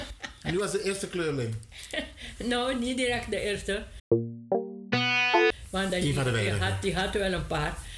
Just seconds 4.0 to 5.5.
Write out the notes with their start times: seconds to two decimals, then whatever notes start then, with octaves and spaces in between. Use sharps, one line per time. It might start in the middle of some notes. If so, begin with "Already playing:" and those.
4.12 A#2
4.52 G3 A#3
4.93 B2 B3
5.34 F4 A4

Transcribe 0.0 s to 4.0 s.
en was de eerste kleurling? Nou, niet direct de eerste.